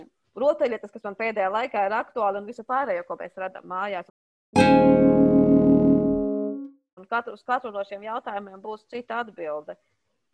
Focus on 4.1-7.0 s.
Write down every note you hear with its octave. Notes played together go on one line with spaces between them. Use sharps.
D#1 G#3 C#4 C5 G#5